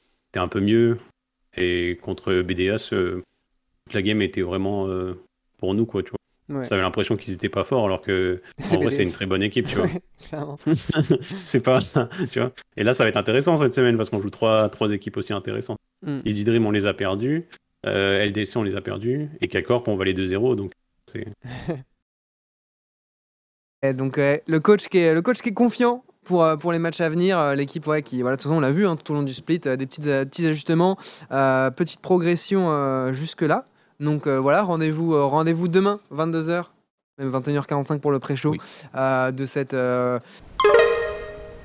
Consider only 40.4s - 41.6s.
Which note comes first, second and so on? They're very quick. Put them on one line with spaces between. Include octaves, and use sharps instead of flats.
C6 G#4 D5 A#4 D#5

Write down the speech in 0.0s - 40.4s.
c'était un peu mieux et contre BDS euh, toute la game était vraiment euh, pour nous quoi tu vois. Ouais. ça avait l'impression qu'ils étaient pas forts alors que en vrai c'est une très bonne équipe tu vois. C'est pas tu vois. Et là ça va être intéressant cette semaine parce qu'on joue trois trois équipes aussi intéressantes. Mm. Easy Dream on les a perdus euh, LDC on les a perdus et K-Corp on va les 2-0 donc c'est donc le coach qui est le coach qui est confiant pour, euh, pour les matchs à venir, euh, l'équipe ouais, qui voilà de toute façon on l'a vu hein, tout au long du split, euh, des petites, petits ajustements, euh, petite progression euh, jusque là. Donc euh, voilà rendez-vous rendez-vous demain 22h même 21h45 pour le pré-show Oui. de cette de